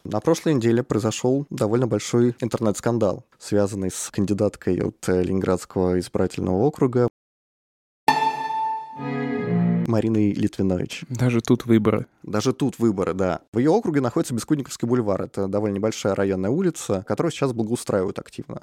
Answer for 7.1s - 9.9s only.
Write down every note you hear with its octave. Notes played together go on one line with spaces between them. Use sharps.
A5
C#3 B3 G#4
A#2 F3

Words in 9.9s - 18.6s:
Мариной Литвинович. Даже тут выборы. Даже тут выборы, да. В ее округе находится Бескудниковский бульвар. Это довольно небольшая районная улица, которую сейчас благоустраивают активно.